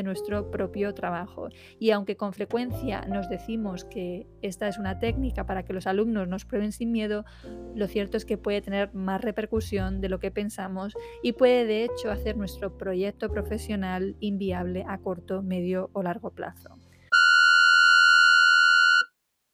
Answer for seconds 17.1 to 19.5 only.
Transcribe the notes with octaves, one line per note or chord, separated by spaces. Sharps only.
F6 F#6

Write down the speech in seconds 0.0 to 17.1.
nuestro propio trabajo. Y aunque con frecuencia nos decimos que esta es una técnica para que los alumnos nos prueben sin miedo, lo cierto es que puede tener más repercusión de lo que pensamos y puede de hecho hacer nuestro proyecto profesional inviable a corto, medio o largo plazo.